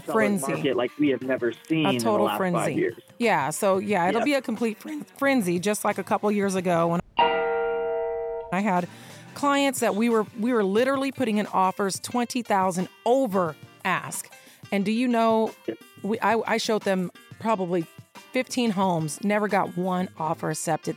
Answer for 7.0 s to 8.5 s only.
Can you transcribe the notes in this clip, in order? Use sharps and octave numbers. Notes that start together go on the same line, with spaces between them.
A#4 C5 E5 G5 A#5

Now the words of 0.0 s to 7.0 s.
frenzy. market like we have never seen a in the total last frenzy. five years. Yeah, so yeah, it'll be a complete frenzy, just like a couple years ago when